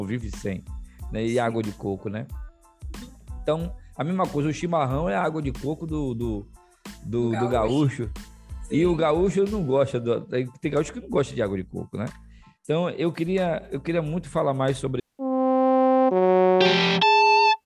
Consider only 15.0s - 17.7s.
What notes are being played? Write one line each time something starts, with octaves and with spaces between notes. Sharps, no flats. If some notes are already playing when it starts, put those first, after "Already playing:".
C4
F#3
F3 G4
G#4 A5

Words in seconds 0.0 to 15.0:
vive sem. Né? E água de coco, né? Então, a mesma coisa, o chimarrão é a água de coco do, do, do, gaúcho. Do gaúcho. E o gaúcho não gosta, do, tem gaúcho que não gosta de água de coco, né? Então, eu queria, eu queria muito falar mais sobre